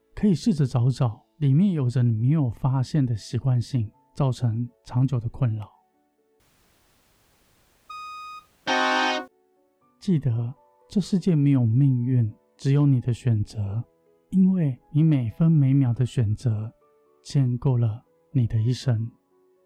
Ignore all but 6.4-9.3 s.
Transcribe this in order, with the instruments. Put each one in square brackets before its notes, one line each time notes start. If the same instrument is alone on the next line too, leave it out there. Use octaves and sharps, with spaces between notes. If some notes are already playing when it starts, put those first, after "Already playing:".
[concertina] D#6
[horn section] C4 F#4 [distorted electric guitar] D#4 D#5 [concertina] G5 A5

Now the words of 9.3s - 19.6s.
记得，这世界没有命运，只有你的选择。因为你每分每秒的选择，建构了你的一生。